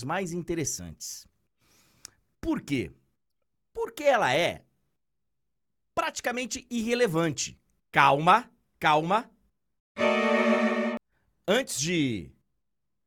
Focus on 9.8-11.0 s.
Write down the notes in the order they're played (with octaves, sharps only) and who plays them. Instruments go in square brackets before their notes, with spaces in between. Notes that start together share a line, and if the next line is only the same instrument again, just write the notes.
[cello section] A3 A#3 F#4 A4 D5 D#5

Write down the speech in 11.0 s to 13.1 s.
Antes de